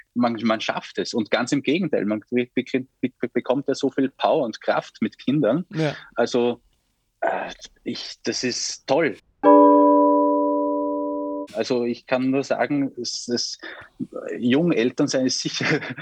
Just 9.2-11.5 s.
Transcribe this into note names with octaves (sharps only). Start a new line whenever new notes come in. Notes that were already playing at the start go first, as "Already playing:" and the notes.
D4 G#4 B4 D5 B5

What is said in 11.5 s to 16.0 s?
Also ich kann nur sagen, es, es, jung Eltern sein ist sicher,